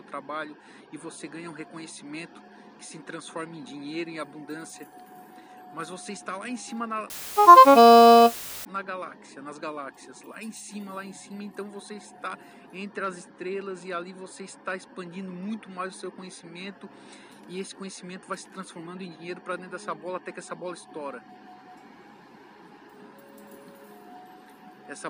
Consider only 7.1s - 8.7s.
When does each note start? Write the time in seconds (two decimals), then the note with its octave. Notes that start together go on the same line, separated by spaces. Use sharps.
7.37 G#4
7.47 F4
7.56 C5
7.66 C#4
7.75 A#3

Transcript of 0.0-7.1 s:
trabalho e você ganha um reconhecimento que se transforma em dinheiro, em abundância mas você está lá em cima na,